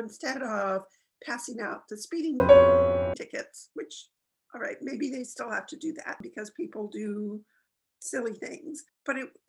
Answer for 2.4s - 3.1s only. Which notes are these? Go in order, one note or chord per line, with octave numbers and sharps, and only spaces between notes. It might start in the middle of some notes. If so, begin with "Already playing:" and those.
Already playing: F2 C#3 B4 C5
C#5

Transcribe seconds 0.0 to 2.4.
instead of passing out the speeding